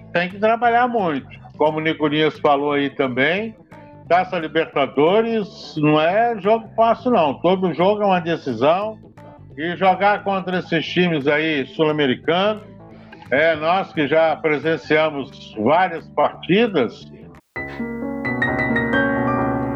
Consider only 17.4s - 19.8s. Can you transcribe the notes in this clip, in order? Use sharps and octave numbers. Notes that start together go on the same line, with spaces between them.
C#2 B6
A#3
C#4
B2 B6
A#6
C#2
B6
A#3
A#6
C#4 G6
B2
D6
C#2